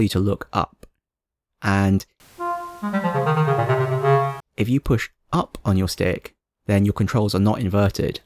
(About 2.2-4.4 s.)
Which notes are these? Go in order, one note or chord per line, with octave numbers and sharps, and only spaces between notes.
F4
G#3
G3
F3
C#3
D#3
D#3
C#3
A#2
C3
C3
C3
C#3